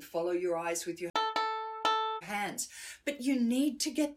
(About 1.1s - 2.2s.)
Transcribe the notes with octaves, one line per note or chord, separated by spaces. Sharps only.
A4
A4
A4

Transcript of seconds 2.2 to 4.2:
hands. But you need to get